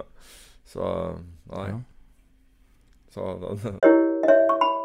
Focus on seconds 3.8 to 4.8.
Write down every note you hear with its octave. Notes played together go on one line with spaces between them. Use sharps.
E4 G4 A#4 C#5 D#5
D#5
C#5 E5
C#6
B5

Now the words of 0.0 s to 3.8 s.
så nei. Ja. Så da,